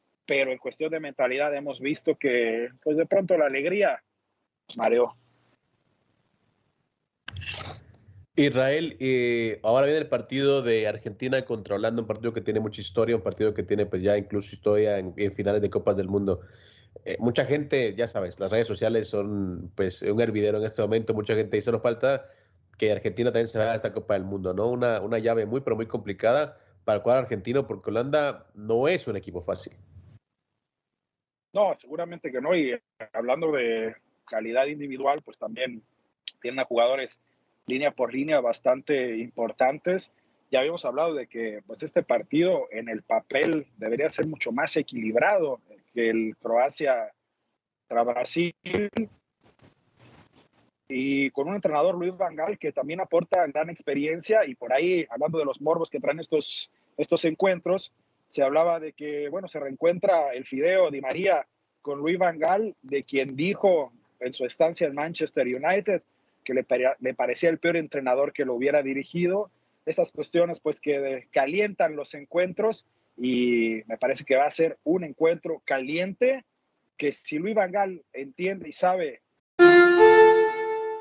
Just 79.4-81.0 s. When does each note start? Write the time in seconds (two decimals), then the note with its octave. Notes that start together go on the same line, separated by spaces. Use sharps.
79.60 F4
79.99 A4